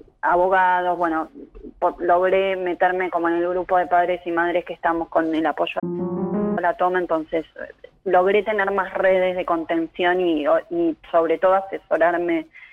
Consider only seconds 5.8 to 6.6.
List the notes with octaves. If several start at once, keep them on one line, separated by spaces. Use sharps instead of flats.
F3
F#3
G3
G#3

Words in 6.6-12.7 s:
a la toma, entonces logré tener más redes de contención y, y sobre todo asesorarme